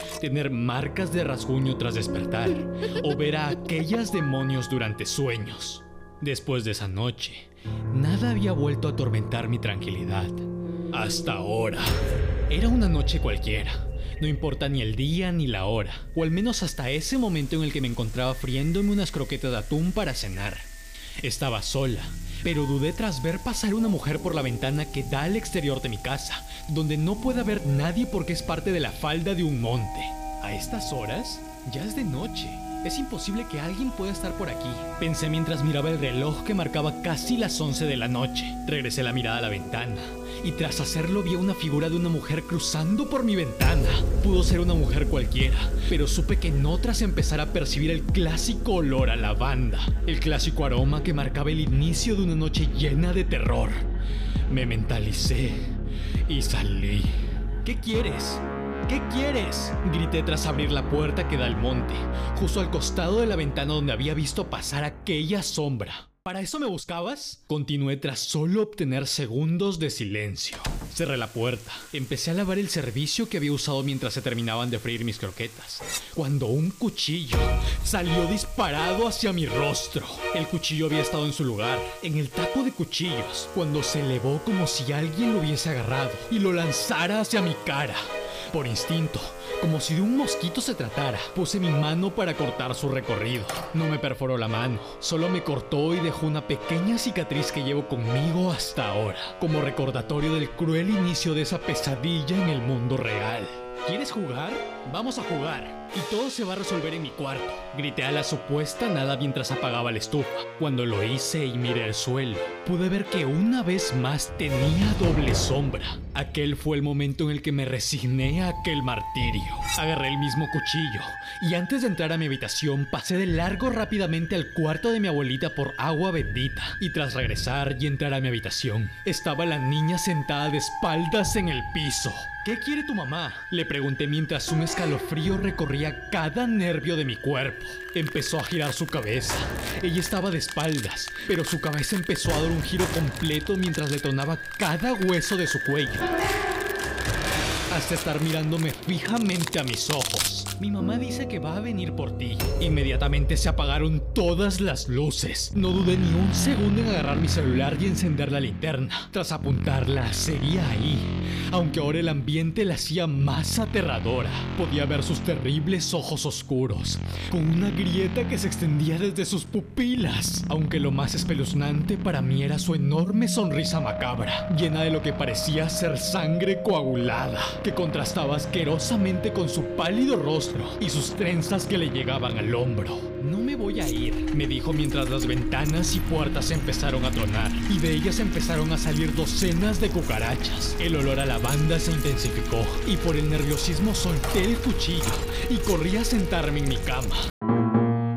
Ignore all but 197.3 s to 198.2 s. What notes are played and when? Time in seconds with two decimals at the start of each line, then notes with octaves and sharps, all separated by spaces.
197.41 A2
197.49 A#2
197.56 A2
197.74 A#2